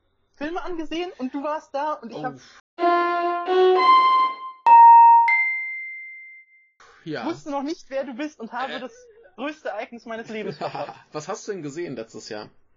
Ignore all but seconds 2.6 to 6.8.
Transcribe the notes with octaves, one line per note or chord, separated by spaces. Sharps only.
F4
F#4
C6
A#5
C7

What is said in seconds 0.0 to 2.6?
Filme angesehen und du warst da und ich oh, hab,